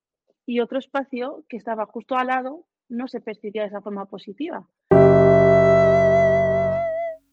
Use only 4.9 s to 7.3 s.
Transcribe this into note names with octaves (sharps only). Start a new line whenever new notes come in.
F#1 G4 E5